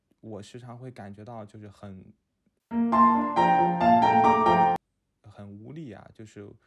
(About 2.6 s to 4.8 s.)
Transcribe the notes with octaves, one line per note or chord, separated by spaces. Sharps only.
A#3
A#3 A5 C6
D4
F3 G5 A#5
F3
A#2 F5 A5
A3 G5 A#5
A3 A#5 D6
F3 G5 A#5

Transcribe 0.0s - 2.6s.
我时常会感觉到就是很